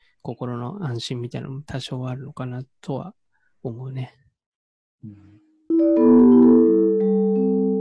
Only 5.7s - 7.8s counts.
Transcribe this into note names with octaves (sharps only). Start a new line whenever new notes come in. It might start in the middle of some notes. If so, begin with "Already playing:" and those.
Already playing: E4
D5
B3 A4
G4
E4
A4
G3
G3
C4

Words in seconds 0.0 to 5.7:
心の安心みたいなのも多少あるのかなとは思うね。うん。